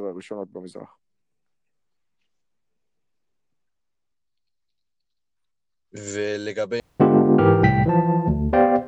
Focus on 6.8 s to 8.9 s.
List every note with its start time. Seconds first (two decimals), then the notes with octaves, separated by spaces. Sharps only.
7.00 D3 G#3 B3 D4 F4 G4
7.38 G#2 E3 G4 A#4 F6
7.62 C2 A2 G5 B6
7.86 E3 F3 A5
8.28 D2
8.53 B3 G4 C5 D5 F5 G5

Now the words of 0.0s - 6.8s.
הראשונות במזרח. ולגבי